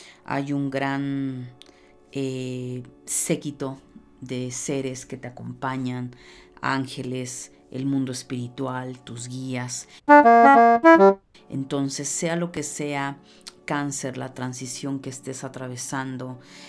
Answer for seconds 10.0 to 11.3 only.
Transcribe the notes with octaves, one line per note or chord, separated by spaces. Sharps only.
D4
A#3
C#4
A#3
E4
G3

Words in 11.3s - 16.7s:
Entonces, sea lo que sea cáncer, la transición que estés atravesando,